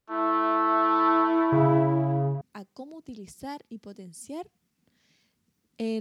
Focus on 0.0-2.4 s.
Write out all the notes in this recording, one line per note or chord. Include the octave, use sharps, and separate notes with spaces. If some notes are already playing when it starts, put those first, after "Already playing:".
A3 E4
C#3